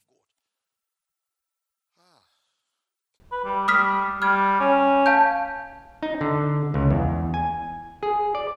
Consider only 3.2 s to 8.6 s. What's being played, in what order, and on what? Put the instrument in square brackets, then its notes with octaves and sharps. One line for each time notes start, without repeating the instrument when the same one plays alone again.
[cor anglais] B4
G3
[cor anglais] G3 [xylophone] D#6 F6 B6
[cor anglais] G3 [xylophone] F6 G#6
[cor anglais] C#4
[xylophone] F5 A5 G6
[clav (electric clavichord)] D#4
D3
C#2
E2
G#5
G#4
D5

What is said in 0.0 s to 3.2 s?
God. Ah.